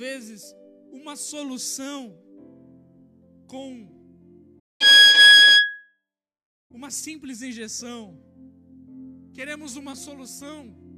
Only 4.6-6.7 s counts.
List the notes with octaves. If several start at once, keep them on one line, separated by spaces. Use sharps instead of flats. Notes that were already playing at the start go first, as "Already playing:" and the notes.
G#6
G#6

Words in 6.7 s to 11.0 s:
uma simples injeção. Queremos uma solução